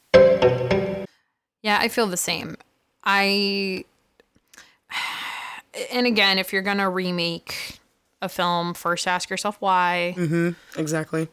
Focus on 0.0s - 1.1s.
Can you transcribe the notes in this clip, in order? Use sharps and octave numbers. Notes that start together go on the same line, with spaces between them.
G3 C5 E5
B2
G3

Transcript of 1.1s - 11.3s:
Yeah, I feel the same. I and again, if you're gonna remake a film, first ask yourself why, Mm-hmm, Exactly.